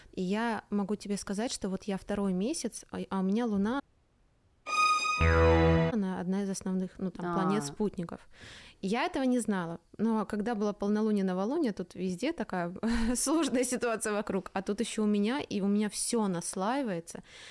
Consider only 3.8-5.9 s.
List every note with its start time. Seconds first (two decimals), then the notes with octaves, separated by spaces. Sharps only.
4.69 D#6
5.21 E2 E3 B4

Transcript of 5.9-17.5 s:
она одна из основных, ну, там, А. планет-спутников. Я этого не знала. Но когда было полнолуние, новолуние, тут везде такая сложная ситуация вокруг. А тут еще у меня, и у меня все наслаивается.